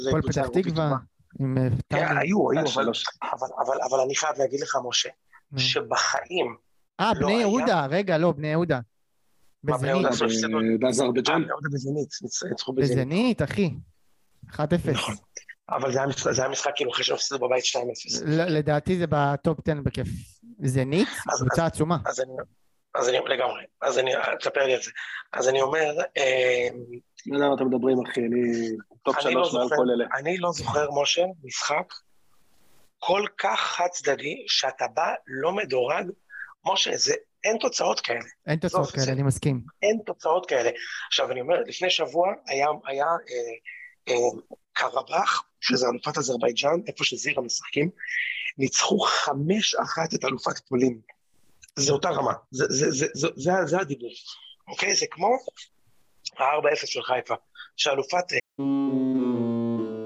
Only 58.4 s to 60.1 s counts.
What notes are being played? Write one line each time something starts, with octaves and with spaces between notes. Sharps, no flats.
C#3
C3
C3
B2
A#2
A2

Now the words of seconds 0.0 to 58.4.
הפועל פתח תקווה. היו, היו, אבל אני חייב להגיד לך, משה, שבחיים... אה, בני יהודה, רגע, לא, בני יהודה. בזנית. בזנית, אחי. 1-0. נכון. אבל זה היה משחק כאילו אחרי שהפסידו בבית 2-0. לדעתי זה בטופ 10 בכיף. זנית, קבוצה עצומה. אז אני, לגמרי, אז אני, תספר לי על זה. אז אני אומר... לא יודע מה אתם מדברים אחי, אני טופ שלוש מעל כל אלה. אני לא זוכר, משה, משחק כל כך חד צדדי, שאתה בא לא מדורג, משה, זה, אין תוצאות כאלה. אין תוצאות כאלה, אני מסכים. אין תוצאות כאלה. עכשיו, אני אומר, לפני שבוע היה, היה אה, אה, קרבח, שזה אלופת אזרבייג'אן, איפה שזירה משחקים, ניצחו חמש אחת את אלופת פולין. זה אותה רמה, זה, זה, זה, זה, זה, זה הדיבור, אוקיי? זה כמו ה-4-0 של חיפה, שאלופת